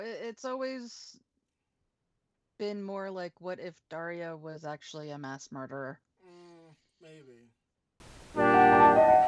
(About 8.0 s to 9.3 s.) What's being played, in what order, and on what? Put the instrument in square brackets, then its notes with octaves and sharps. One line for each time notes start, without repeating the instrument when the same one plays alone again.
[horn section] A#2 G3 D4 G4
[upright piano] F#5
G5
A5
G5
D#5
F#5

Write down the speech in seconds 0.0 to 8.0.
It, it's always been more like, what if Daria was actually a mass murderer? Mm, maybe.